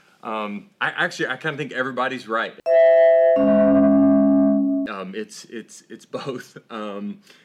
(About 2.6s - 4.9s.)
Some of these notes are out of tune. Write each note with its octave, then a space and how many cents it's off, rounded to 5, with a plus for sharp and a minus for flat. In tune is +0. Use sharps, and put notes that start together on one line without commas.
C5 -35 E5 +0
G#3 +0 C#4 +0 E5 -30